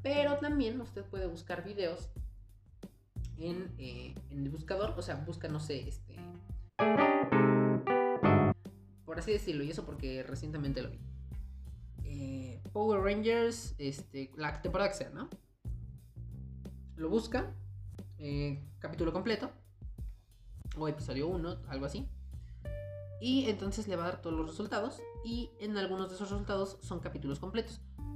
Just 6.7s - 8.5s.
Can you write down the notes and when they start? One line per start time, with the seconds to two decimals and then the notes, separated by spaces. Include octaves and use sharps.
6.79 A3 G#4 D5 G#5
6.97 C#4 D4 G4 D#5 A#5
7.32 C3 G#3 D#4 A4
7.87 B3 G4
8.23 G1 G#2 D4 F#4 D#5 E5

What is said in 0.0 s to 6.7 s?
Pero también usted puede buscar videos en, eh, el buscador. O sea, busca, no sé, este,